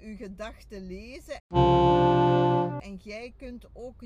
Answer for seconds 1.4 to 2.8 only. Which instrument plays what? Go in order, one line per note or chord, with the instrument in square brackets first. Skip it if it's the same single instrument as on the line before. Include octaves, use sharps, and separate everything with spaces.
[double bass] C2 C#3 [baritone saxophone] F3
[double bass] C3 D4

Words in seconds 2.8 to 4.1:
en jij kunt ook